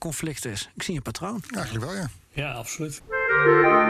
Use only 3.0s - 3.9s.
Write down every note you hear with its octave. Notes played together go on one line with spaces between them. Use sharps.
A4 C5
D3 G4 A#4
F4 A4
A3 D4 F4 D#5 G5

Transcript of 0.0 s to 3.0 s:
conflict is. Ik zie een patroon. Eigenlijk wel, ja. Ja, absoluut.